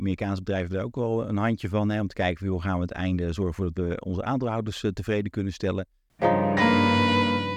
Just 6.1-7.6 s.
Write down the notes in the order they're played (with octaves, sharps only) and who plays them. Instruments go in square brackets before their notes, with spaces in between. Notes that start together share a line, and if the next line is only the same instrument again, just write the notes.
[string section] G2 [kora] C#3 F3 D#4
[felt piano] A#3 A#6 [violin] B4